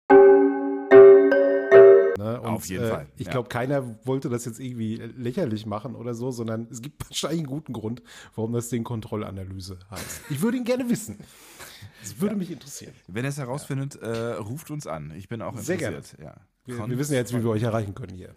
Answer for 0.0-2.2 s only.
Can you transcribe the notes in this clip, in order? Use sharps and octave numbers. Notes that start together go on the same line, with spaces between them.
C#4 G4 C#5 G#5
C#4 G4 C#5 E5
C#5
G4 A#4 C#5 E5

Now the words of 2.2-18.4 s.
Ne? Und, Auf jeden Fall, Ich ja. glaube, keiner wollte das jetzt irgendwie lächerlich machen oder so, sondern es gibt wahrscheinlich einen guten Grund, warum das Ding Kontrollanalyse heißt. Ich würde ihn gerne wissen. Das würde mich interessieren. Wenn ihr es herausfindet, äh, ruft uns an. Ich bin auch Sehr interessiert. Ja. Wir, wir wissen ja jetzt, wie wir euch erreichen können hier.